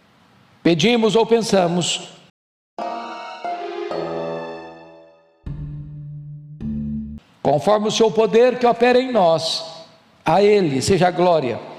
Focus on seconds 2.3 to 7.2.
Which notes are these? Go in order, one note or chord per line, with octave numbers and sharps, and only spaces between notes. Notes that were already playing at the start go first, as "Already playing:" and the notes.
A#3 E4 D#5 F#5 E6 F6
F4 G4 G#4 F5
E2 D#5 A5
D3
D2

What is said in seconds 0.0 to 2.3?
pedimos ou pensamos,